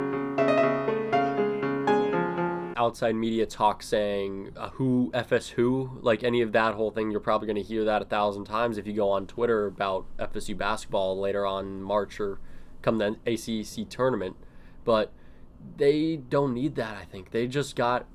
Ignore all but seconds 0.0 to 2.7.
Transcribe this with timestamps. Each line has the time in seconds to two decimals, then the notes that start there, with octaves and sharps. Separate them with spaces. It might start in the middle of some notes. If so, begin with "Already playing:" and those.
Already playing: C#3 F#3
0.13 C#3
0.38 C#3 E5
0.48 D#5
0.58 E5
0.63 C#3
0.88 A3
1.13 C#3 F5
1.37 G#3
1.62 C#3
1.87 G#3 G#5
2.13 F3
2.38 F3